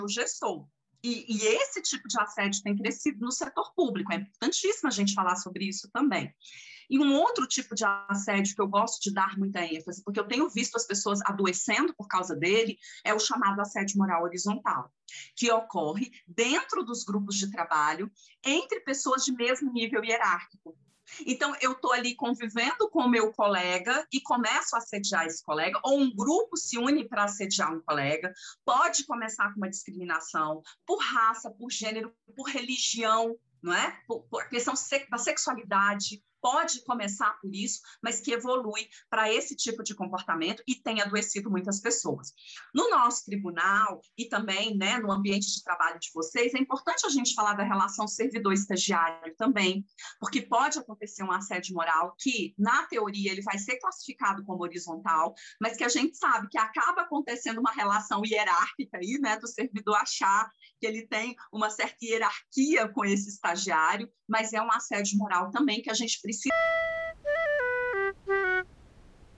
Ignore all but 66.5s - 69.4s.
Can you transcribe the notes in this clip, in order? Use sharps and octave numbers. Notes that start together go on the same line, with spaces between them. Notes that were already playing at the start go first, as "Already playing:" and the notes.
Already playing: E5
D5
E5
D5
B4
G4
G4
F#4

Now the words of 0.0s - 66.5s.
o gestor. E, e, esse tipo de assédio tem crescido no setor público. É importantíssimo a gente falar sobre isso também. E um outro tipo de assédio que eu gosto de dar muita ênfase, porque eu tenho visto as pessoas adoecendo por causa dele, é o chamado assédio moral horizontal, que ocorre dentro dos grupos de trabalho entre pessoas de mesmo nível hierárquico. Então, eu estou ali convivendo com o meu colega e começo a assediar esse colega, ou um grupo se une para assediar um colega. Pode começar com uma discriminação por raça, por gênero, por religião, não é? Por, por questão da sexualidade, pode começar por isso, mas que evolui para esse tipo de comportamento e tem adoecido muitas pessoas. No nosso tribunal e também né, no ambiente de trabalho de vocês, é importante a gente falar da relação servidor-estagiário também, porque pode acontecer um assédio moral que, na teoria, ele vai ser classificado como horizontal, mas que a gente sabe que acaba acontecendo uma relação hierárquica aí, né, do servidor achar que ele tem uma certa hierarquia com esse estagiário, mas é um assédio moral também que a gente precisa